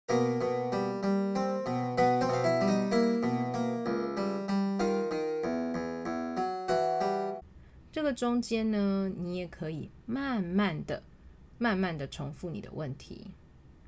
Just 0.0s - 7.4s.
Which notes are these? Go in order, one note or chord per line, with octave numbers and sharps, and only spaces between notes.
B2 A#3 A#4
B2
G3
G3
C4
B2
B2 B3 B4
C4 C5
B2 F5
E4 E5
G3
D#4 D#5
A#3 E4 E5
B2
A#3
C#2
G3
G3
D#3 F4 F5
D#3
E2
E2
E2
F#3
E3 F#4 F#5
G3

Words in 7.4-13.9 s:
这个中间呢，你也可以慢慢的、慢慢的重复你的问题，